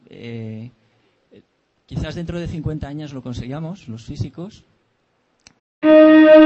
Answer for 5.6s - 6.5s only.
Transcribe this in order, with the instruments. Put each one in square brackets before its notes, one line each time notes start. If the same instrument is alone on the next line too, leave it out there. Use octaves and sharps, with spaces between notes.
[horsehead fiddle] D#4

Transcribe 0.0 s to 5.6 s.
Eh, quizás dentro de 50 años lo consigamos, los físicos,